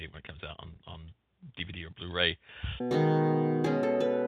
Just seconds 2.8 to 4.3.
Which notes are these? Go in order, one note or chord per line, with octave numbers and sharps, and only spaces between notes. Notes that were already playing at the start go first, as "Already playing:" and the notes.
Already playing: B2
D#3 G#3 B3 F#4
B2 G#3 C#4 G#4
A4
B4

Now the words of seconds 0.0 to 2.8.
it when it comes out on on DVD or Blu-ray.